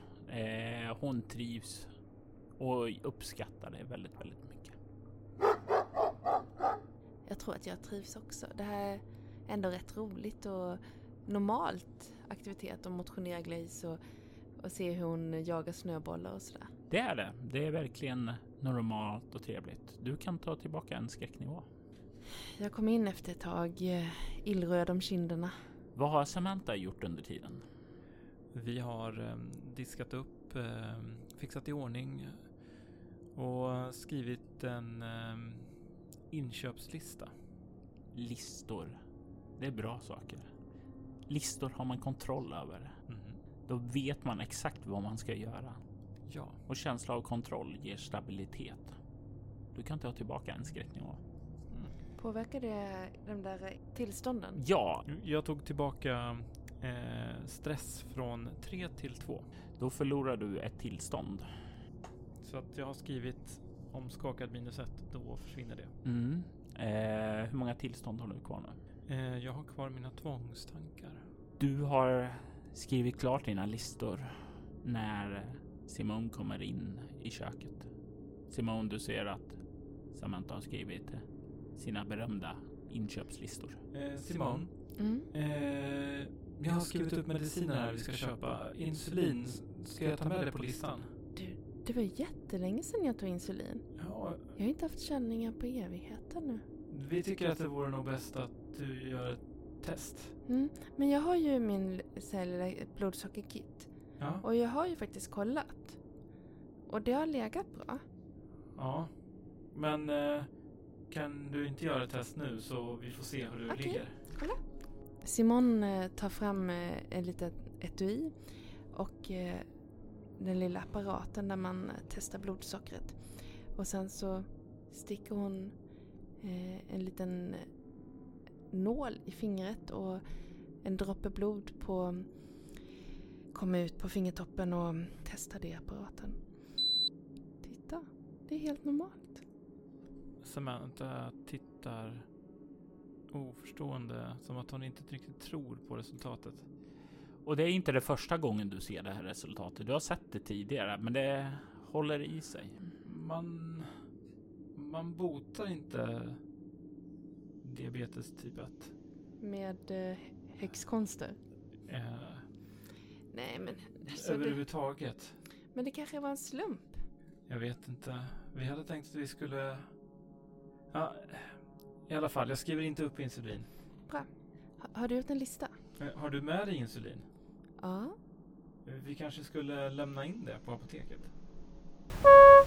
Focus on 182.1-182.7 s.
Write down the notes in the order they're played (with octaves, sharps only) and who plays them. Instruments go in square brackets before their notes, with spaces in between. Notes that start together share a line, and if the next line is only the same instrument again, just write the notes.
[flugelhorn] C#5